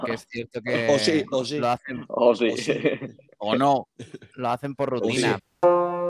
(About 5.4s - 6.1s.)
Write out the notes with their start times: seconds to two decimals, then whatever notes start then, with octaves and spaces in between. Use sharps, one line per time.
5.63 F3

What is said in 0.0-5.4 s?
que es cierto que O sí, o sí. lo hacen, Oh, sí. ¿O no? lo hacen por rutina, sí.